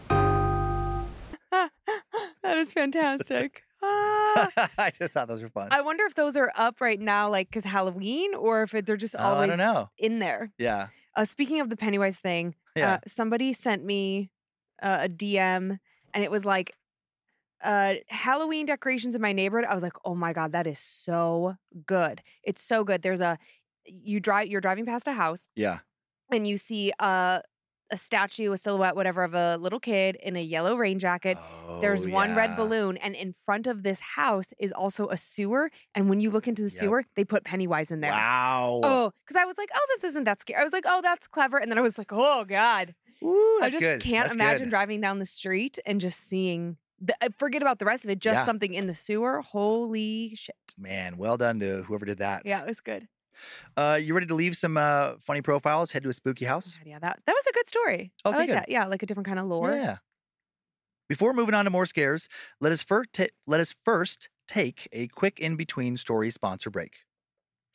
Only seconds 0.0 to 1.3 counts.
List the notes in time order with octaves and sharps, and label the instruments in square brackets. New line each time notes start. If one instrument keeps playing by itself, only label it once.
[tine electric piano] G1 F4 G5 D#6